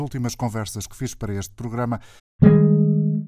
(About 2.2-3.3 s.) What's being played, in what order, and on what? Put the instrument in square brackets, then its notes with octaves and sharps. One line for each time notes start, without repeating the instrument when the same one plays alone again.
[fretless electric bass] D#3 G3 G#3